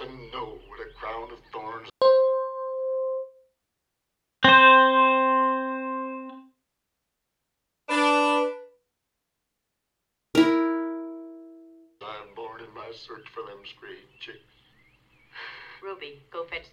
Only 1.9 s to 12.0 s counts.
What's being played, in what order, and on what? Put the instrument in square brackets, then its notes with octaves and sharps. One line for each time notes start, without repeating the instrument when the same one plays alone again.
[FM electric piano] C5
[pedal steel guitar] C4 C5
[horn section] D4 [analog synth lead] B4
[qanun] E4 A#4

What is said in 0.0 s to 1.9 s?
know what a crown of thorns